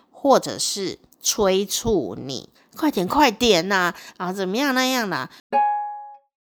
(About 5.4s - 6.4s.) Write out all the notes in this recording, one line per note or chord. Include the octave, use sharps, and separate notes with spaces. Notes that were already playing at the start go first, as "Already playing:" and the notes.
C#5 G#5